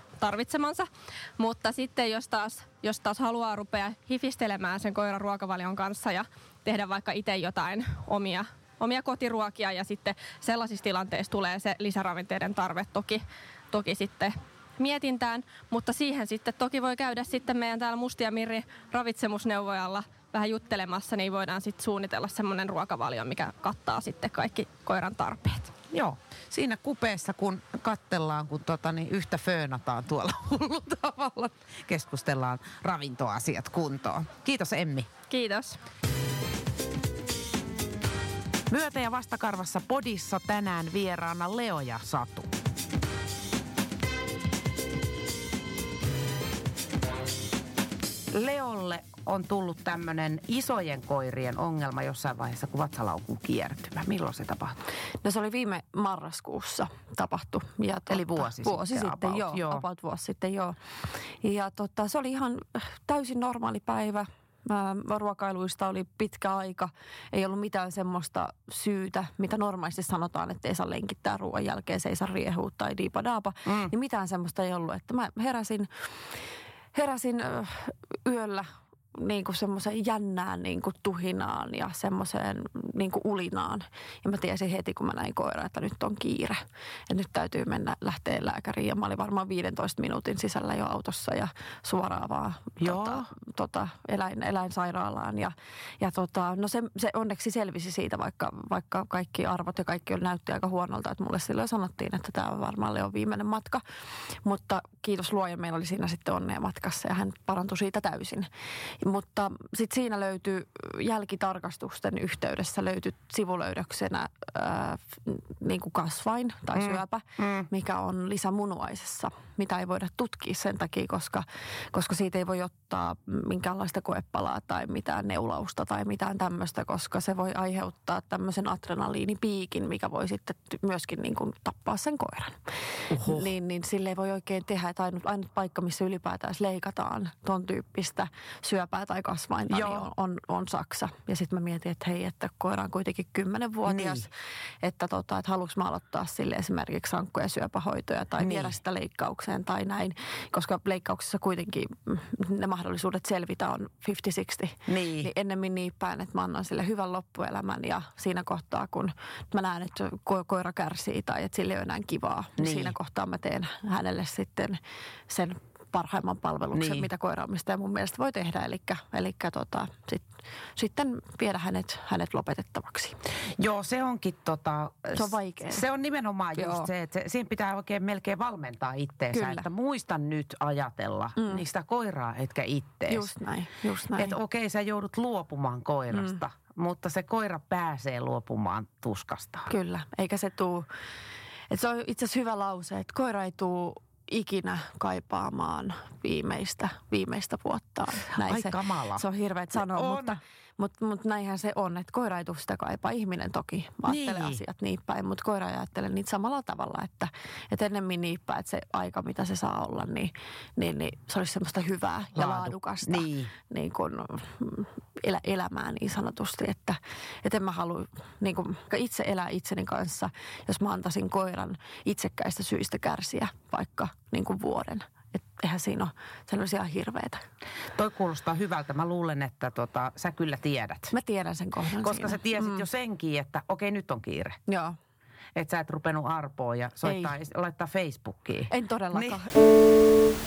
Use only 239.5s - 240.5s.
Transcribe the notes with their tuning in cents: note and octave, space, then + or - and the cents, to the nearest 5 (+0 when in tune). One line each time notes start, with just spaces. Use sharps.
A3 +0 D4 +0